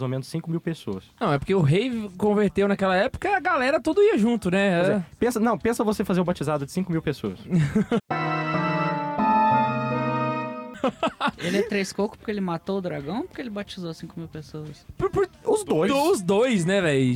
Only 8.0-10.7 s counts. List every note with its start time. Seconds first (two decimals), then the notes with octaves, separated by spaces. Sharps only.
8.11 D#3 B3 F4 C5 B5 E6
8.54 D3 F3 D4 D5 D#5
9.18 G#3 A3 C4 E4 D#5 A5
9.51 C3 A#3 C#5
9.91 B3 D#4 B4